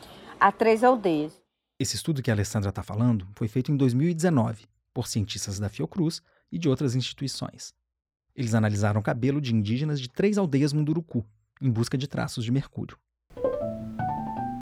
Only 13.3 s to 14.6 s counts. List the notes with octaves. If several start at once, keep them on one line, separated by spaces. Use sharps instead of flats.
B4
C5
D5
A2 E5
A2
D3 F#5
A5
A3 G5
A5
B2 G5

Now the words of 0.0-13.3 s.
Há três aldeias. Esse estudo que a Alessandra está falando foi feito em 2019 por cientistas da Fiocruz e de outras instituições. Eles analisaram o cabelo de indígenas de três aldeias Munduruku, em busca de traços de mercúrio.